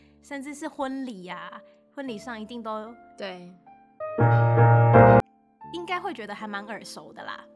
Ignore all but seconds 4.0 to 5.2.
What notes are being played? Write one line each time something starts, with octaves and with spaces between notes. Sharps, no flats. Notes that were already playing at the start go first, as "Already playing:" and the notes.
Already playing: D#5
A#2 A#3
A#2 A#3
C2 A#2 A#3 C5 F5